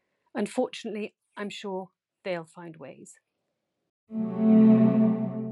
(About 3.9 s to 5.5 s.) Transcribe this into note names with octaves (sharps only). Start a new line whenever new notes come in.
C3 F#3 A3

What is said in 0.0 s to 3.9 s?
Unfortunately, I'm sure they'll find ways.